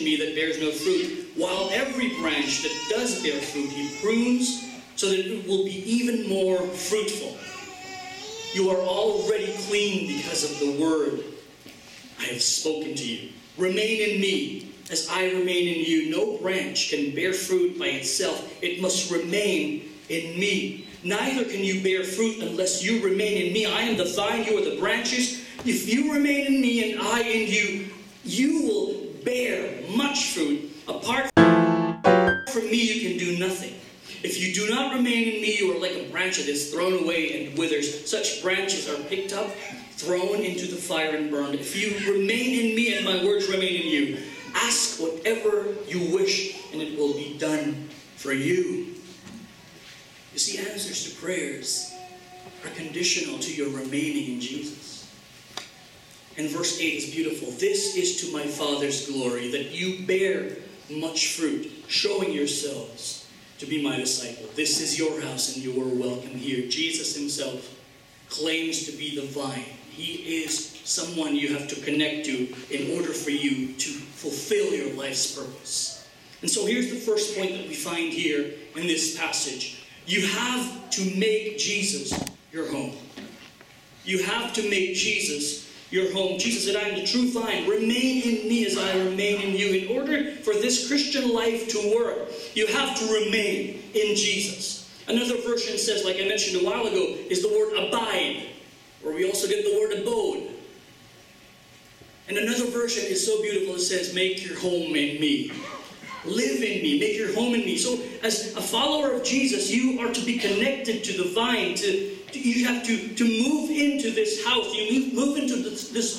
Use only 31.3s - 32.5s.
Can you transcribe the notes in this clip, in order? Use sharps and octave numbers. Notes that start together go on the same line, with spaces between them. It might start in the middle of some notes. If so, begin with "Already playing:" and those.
E3 F3 A3 E4 G#6
F#3 F4 G4 B4 C#5
G6